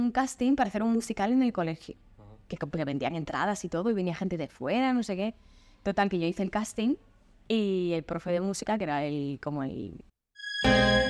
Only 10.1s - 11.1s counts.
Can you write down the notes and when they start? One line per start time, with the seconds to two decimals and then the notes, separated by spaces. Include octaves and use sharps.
10.34 G#6
10.64 B1 B2 G#3 C4